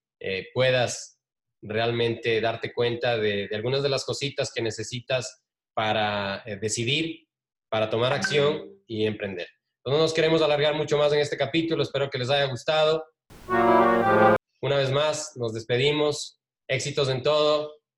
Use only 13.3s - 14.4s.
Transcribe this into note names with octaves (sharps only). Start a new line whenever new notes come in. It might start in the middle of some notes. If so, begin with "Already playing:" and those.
A#2 F#3 A#3 F#4
E4
G4
F#4
A2 F3 G#3 G4
G4